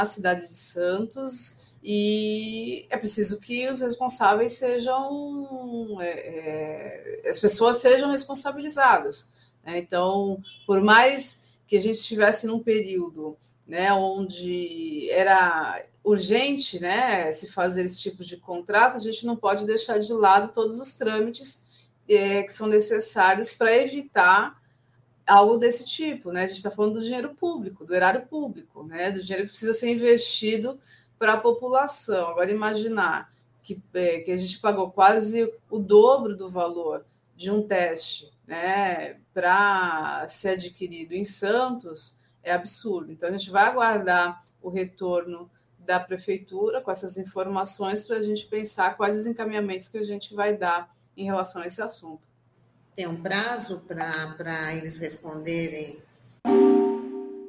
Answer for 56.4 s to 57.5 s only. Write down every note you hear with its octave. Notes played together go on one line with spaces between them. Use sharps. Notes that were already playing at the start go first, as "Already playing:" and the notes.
A#3 C4 D4 G4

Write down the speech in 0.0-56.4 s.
cidade de Santos, e é preciso que os responsáveis sejam, é, é, as pessoas sejam responsabilizadas. Né? Então, por mais que a gente estivesse num período né, onde era urgente né, se fazer esse tipo de contrato, a gente não pode deixar de lado todos os trâmites é, que são necessários para evitar algo desse tipo. Né? A gente está falando do dinheiro público, do erário público, né, do dinheiro que precisa ser investido para a população. Agora, imaginar que, é, que a gente pagou quase o dobro do valor de um teste né, para ser adquirido em Santos é absurdo. Então, a gente vai aguardar o retorno da prefeitura com essas informações para a gente pensar quais os encaminhamentos que a gente vai dar em relação a esse assunto. Tem um prazo para eles responderem,